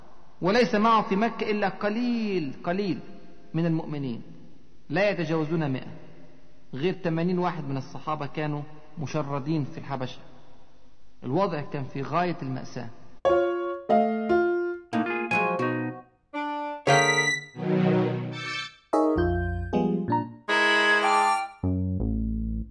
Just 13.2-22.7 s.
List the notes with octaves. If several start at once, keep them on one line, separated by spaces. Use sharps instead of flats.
F4 C#5
A3 D#5 F5
F4
A2 A#3 D#4
F4 G#4
F3 F#3 G#3 G#5
B2 D#4 F#4
D4
D3 A#3 G#4 C#5 F5 G5 B6
B2 D#3 F#3
D6 E6 G6 A6 C#7
D#4 G#4 A#4 C#5 D#5 E5
A#1 F2 F4 G6
F3 G3 G#3 B3 F4 G#4
A#2 D4 A#5
G#3 E4 A#4 G#6
E5 G5 A5 D6 F6
F#2
A1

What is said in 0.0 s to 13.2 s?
وليس معه في مكة إلا قليل قليل من المؤمنين. لا يتجاوزون مئة. غير 80 واحد من الصحابة كانوا مشردين في الحبشة. الوضع كان في غاية المأساة.